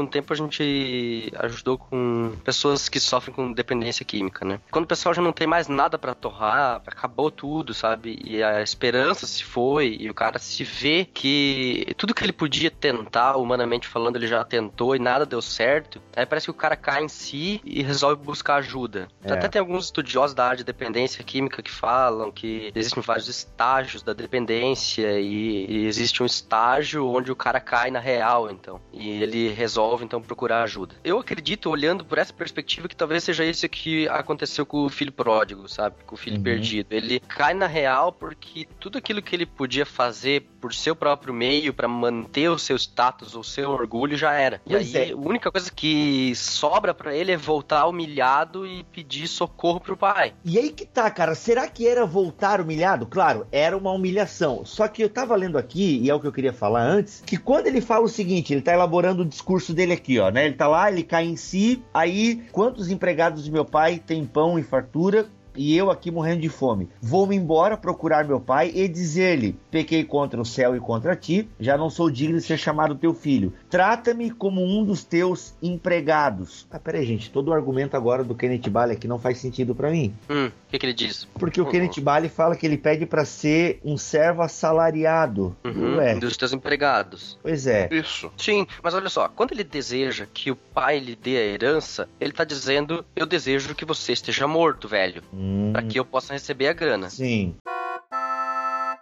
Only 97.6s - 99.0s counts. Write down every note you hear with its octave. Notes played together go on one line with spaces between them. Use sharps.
F4 F#4 B4
C4 E5 A5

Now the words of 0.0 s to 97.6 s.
um tempo a gente ajudou com pessoas que sofrem com dependência química, né? Quando o pessoal já não tem mais nada para torrar, acabou tudo, sabe? E a esperança se foi, e o cara se vê que tudo que ele podia tentar, humanamente falando, ele já tentou e nada deu certo. Aí parece que o cara cai em si e resolve buscar ajuda. É. Até tem alguns estudiosos da área de dependência química que falam que existem vários estágios da dependência e, e existe um estágio onde o cara cai na real, então. E ele resolve, então, procurar ajuda. Eu acredito, olhando por essa perspectiva, que talvez seja isso que aconteceu com o filho pródigo, sabe? Com o filho uhum. perdido. Ele cai na real porque tudo aquilo que ele podia fazer por seu próprio meio para manter o seu status, o seu orgulho, já era. Pois e aí, é. a única coisa que sobra para ele é voltar humilhado e pedir socorro pro pai. E aí que tá, cara. Será que era voltar humilhado? Claro, era uma humilhação. Só que eu tava lendo aqui, e é o que eu queria falar antes, que quando ele fala o seguinte, ele tá elaborando o discurso dele aqui, ó, né? Ele tá lá, ele cai em si, aí quantos empregados de meu pai têm pão e fartura? E eu aqui morrendo de fome. Vou-me embora procurar meu pai e dizer-lhe: Pequei contra o céu e contra ti, já não sou digno de ser chamado teu filho. Trata-me como um dos teus empregados. Ah, peraí, gente, todo o argumento agora do Kenneth Bale aqui não faz sentido para mim. Hum, o que, que, ele diz? Porque o Kenneth Bale fala que ele pede para ser um servo assalariado. Uhum, é. Dos teus empregados. Pois é. Isso. Sim, mas olha só, quando ele deseja que o pai lhe dê a herança, ele tá dizendo: Eu desejo que você esteja morto, velho. Hum. Hum. Pra que eu possa receber a grana. Sim.